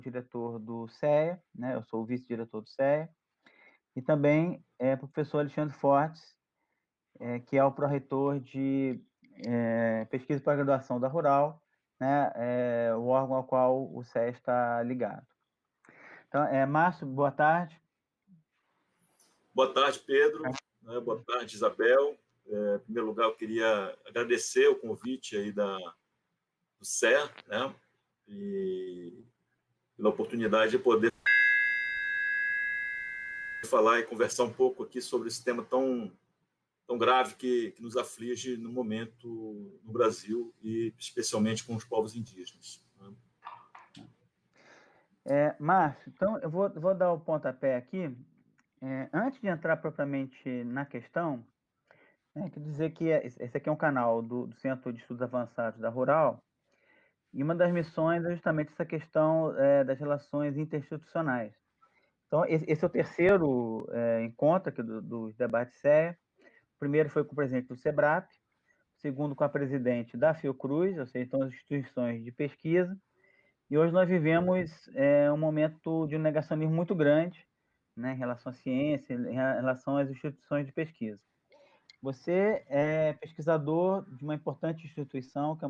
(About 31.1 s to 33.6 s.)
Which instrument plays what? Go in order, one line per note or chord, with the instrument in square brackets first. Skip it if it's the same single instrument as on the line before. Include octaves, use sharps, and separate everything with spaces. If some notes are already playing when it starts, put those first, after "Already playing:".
[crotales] G6 G#6 B6 C7 E7